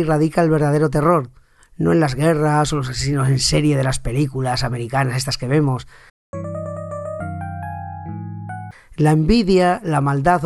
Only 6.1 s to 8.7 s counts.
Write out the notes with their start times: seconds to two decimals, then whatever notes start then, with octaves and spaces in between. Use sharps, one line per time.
6.33 G2 E3 C#5
6.44 D5
6.55 D#5
6.66 D5
6.77 D#5
6.91 D5
7.05 D#5
7.20 F#2 D#3 F5
7.41 G5
7.63 G#5
8.06 G#2 E3
8.49 F#5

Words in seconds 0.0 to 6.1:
radica el verdadero terror, no en las guerras o los asesinos en serie de las películas americanas, estas que vemos.